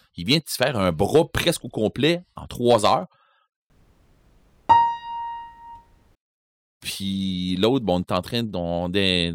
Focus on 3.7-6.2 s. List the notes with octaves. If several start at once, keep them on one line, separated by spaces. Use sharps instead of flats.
A#5